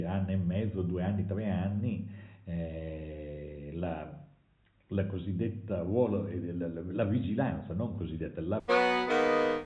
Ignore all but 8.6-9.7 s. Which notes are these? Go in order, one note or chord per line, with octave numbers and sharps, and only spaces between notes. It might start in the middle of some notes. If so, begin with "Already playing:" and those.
F#3 B3
D#3 G#3 A#3 B3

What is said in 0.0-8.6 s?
anni e mezzo, due anni, tre anni, eh, la la cosiddetta ruolo, la, la, vigilanza, non cosiddetta, la